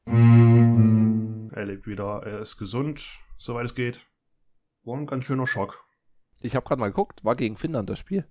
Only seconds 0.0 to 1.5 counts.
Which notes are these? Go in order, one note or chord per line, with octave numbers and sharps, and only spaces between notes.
A#2
A2